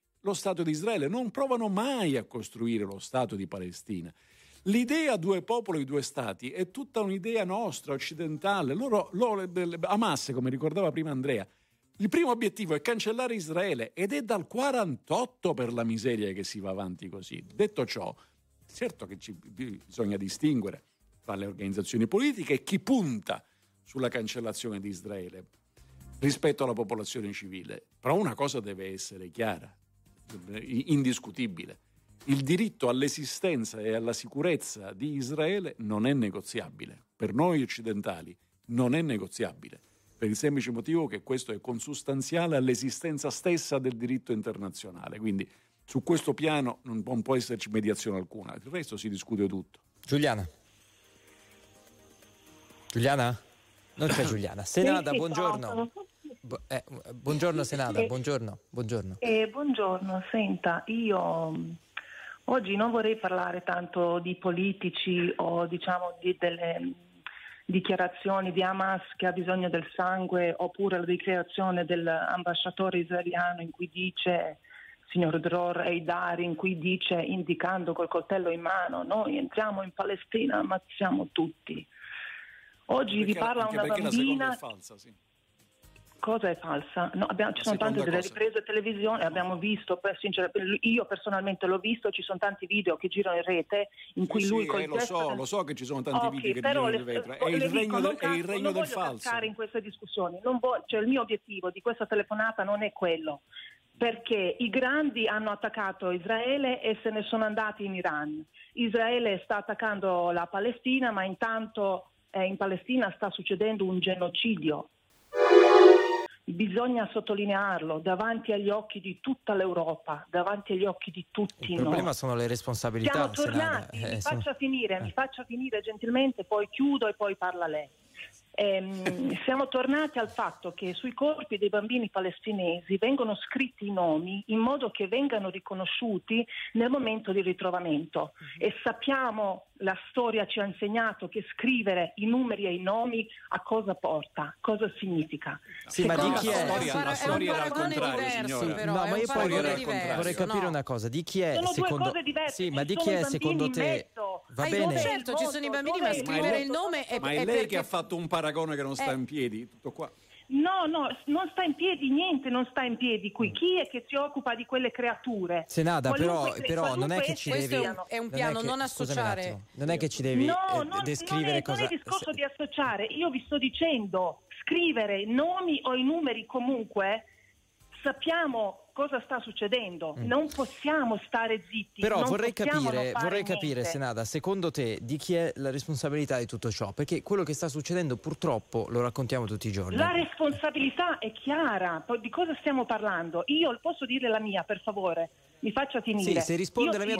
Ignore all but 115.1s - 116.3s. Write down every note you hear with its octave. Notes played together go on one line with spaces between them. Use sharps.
F4 F#4 G#4 B4 D5
A#5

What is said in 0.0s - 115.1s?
lo Stato di Israele, non provano mai a costruire lo Stato di Palestina. L'idea due popoli, due stati è tutta un'idea nostra, occidentale. Loro, loro, Hamas, come ricordava prima Andrea, il primo obiettivo è cancellare Israele ed è dal 48 per la miseria che si va avanti così. Detto ciò, certo che ci, bisogna distinguere tra le organizzazioni politiche e chi punta sulla cancellazione di Israele rispetto alla popolazione civile. Però una cosa deve essere chiara, indiscutibile. Il diritto all'esistenza e alla sicurezza di Israele non è negoziabile. Per noi occidentali non è negoziabile, per il semplice motivo che questo è consustanziale all'esistenza stessa del diritto internazionale. Quindi su questo piano non può, esserci mediazione alcuna, il resto si discute tutto. Giuliana. Giuliana? Non c'è Giuliana. Senada, buongiorno. eh, buongiorno Senada, buongiorno. buongiorno. Eh, buongiorno, senta, io oggi non vorrei parlare tanto di politici o diciamo di delle dichiarazioni di Hamas che ha bisogno del sangue oppure la dichiarazione dell'ambasciatore israeliano in cui dice signor Dror Eidari in cui dice indicando col coltello in mano noi entriamo in Palestina ammazziamo tutti. Oggi vi Perché- parla anche una bambina falsa, sì. Cosa è falsa? No, abbiamo- ci sono tante delle riprese televisione, abbiamo visto, per sincera- io personalmente l'ho visto, ci sono tanti video che girano in rete in cui Sì, lui sì, col eh, lo so, lo so che ci sono tanti Ok, video che girano in le È il regno, non del, è il regno non del voglio falso. cascare in queste discussioni. Non vo- cioè, il mio obiettivo di questa telefonata non è quello, perché i grandi hanno attaccato Israele e se ne sono andati in Iran. Israele sta attaccando la Palestina, ma intanto eh, in Palestina sta succedendo un genocidio.